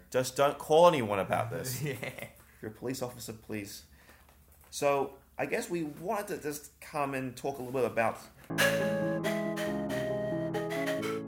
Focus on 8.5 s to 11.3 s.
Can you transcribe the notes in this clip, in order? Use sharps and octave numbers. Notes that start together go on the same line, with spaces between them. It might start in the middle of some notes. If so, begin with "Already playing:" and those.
Already playing: A1 E3 G#3
A2 C#5
G#3
E3
G#3 E5
E3
D#5
C#2
C3 D#5
G#3
E3
G#4 D#5
E5
C#4
D#5
A2 A4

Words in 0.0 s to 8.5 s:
Just don't call anyone about this. yeah. If you're a police officer, please. So I guess we wanted to just come and talk a little bit about